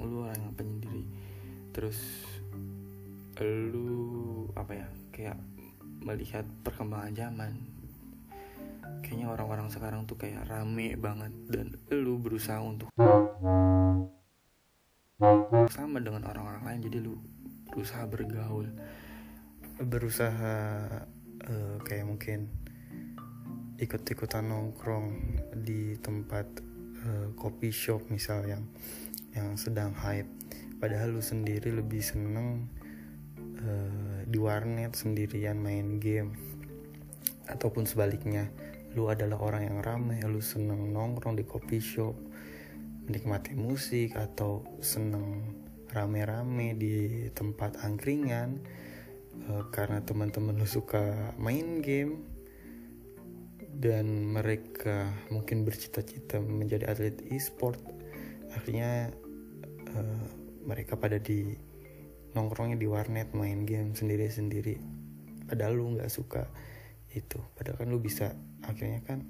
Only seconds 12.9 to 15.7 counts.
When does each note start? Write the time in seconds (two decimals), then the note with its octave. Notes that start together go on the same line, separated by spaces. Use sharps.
12.99 A#2
13.05 G#2
13.36 F#2
15.21 G#2
15.52 A#2